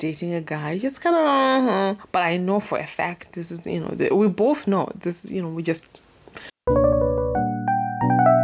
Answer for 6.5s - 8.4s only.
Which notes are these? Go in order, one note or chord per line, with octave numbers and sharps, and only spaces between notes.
C#2 B2 A#3 D4 B4
C#5
D5
C#5
B4
B4
A#2 G3 A#3 D4 F#5
G5
B2 F#3 B3 D4 A#5
G5
F#5
E5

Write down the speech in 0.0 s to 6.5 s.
dating a guy, just kind of. Uh, but I know for a fact this is you know we both know this. You know, we just